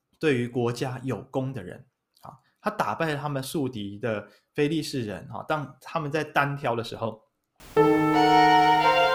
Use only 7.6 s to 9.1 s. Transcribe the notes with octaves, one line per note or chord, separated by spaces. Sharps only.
D#3 A4
A#4 F#5
C5 F5